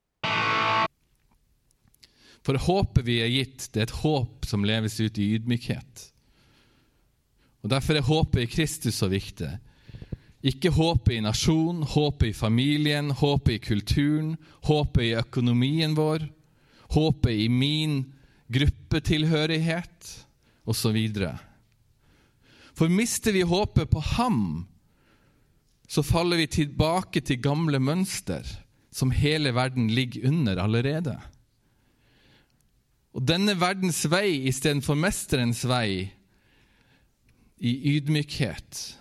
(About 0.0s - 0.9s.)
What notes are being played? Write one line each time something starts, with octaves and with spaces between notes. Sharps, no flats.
E3 A3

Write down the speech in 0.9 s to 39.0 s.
For håpet vi er gitt, det er et håp som leves ut i ydmykhet. Og Derfor er håpet i Kristus så viktig. Ikke håpet i nasjonen, håpet i familien, håpet i kulturen, håpet i økonomien vår, håpet i min gruppetilhørighet osv. For mister vi håpet på ham, så faller vi tilbake til gamle mønster som hele verden ligger under allerede. Og denne verdens vei istedenfor mesterens vei, i ydmykhet,